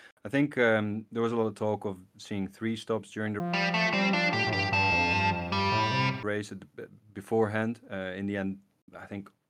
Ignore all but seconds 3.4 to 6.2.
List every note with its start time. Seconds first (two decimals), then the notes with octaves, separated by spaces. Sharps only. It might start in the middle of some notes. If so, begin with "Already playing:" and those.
Already playing: F3
3.53 G3
3.74 A3
3.93 G3 C4
4.13 F3 D4
4.33 A2 G4
4.47 A2
4.53 G2 G4
4.72 G2 F3
4.92 F2
5.13 G2
5.32 F2
5.52 G2 G3
5.72 A2
5.91 C3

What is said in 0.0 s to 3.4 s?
I think um, there was a lot of talk of seeing three stops during the